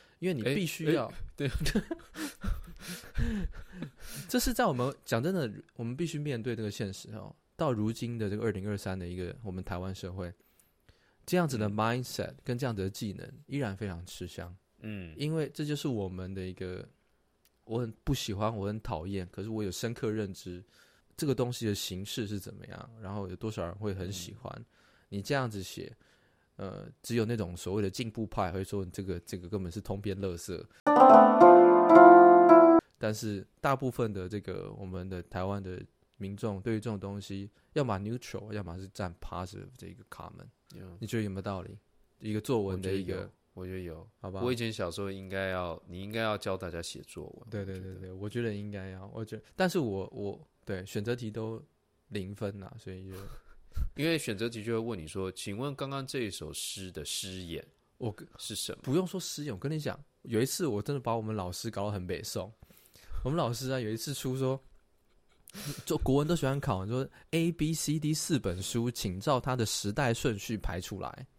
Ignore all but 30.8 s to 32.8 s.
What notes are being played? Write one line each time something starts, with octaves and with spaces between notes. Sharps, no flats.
D4
B3 C4
A3 B3
F3 F4
E4
F3 F4
E4